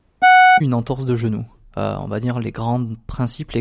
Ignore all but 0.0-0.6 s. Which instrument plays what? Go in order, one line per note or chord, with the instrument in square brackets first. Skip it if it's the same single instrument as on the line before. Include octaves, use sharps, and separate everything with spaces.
[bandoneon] F#5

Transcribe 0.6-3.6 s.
une entorse de genou? Euh, On va dire les grands principes, les